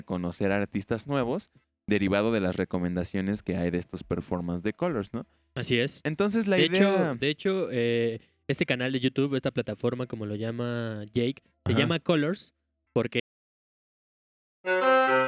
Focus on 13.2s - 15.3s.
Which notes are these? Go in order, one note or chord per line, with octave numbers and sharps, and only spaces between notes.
F#3
C4
C3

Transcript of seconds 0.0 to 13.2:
conocer artistas nuevos derivado de las recomendaciones que hay de estos performances de colors, ¿no? Así es. Entonces la de idea... Hecho, de hecho, eh, este canal de YouTube, esta plataforma, como lo llama Jake, se llama Colors porque